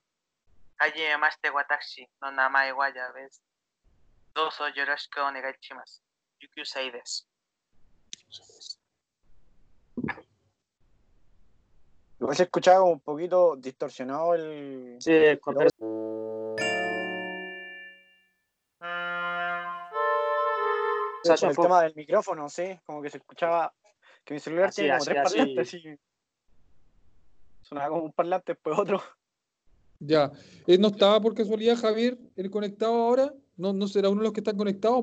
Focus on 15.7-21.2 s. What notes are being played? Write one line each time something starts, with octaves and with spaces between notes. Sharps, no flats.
A2 E4
F#3 D#4 F4 A6 D7 F7
F3
F5 C6
A4 A#4 D5 C6
G#4 A#4 C6